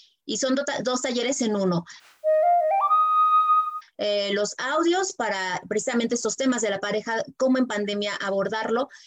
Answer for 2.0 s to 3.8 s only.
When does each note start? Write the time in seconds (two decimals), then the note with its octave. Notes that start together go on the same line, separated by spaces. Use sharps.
2.24 D#5
2.43 F5
2.61 D#5
2.71 G5
2.81 D6
2.89 D#6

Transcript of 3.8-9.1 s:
Eh, los audios para precisamente estos temas de la pareja, cómo en pandemia abordarlo